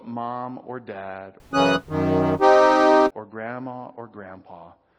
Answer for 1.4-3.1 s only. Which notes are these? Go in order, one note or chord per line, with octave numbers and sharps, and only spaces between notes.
F#2 C#3 E3 C#4 D#6 F#6
F#2 D#3
C4 D#4 G4